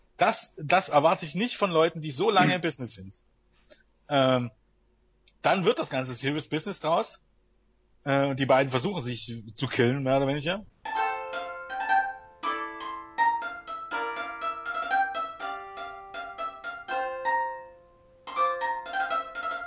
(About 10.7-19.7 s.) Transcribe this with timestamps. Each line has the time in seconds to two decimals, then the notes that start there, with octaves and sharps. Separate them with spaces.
10.85 A5
10.95 F4 A4 C5 G5
11.33 F5
11.70 G5
11.80 A5
11.89 G5
12.43 E4 A4 D5 D6
12.80 C6
13.18 A#5
13.42 F5
13.67 E5
13.91 E4 A#4 D5 F5
14.16 F5
14.41 E5
14.66 F5
14.74 E5
14.82 F5
14.91 G5
15.15 E5
15.40 G4 D5 F5
15.77 F5
16.14 F5
16.38 E5
16.64 F5
16.88 F4 C5 G5
17.25 A#5
18.27 C6
18.36 F4 C5 D6
18.61 A#5
18.86 F5
18.93 G5
19.00 F5
19.10 E5
19.35 F5
19.43 E5
19.51 F5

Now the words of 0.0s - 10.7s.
Das, das erwarte ich nicht von Leuten, die so lange im Business sind. Ähm, dann wird das ganze Serious Business draus. Äh, die beiden versuchen sich zu killen, mehr oder weniger.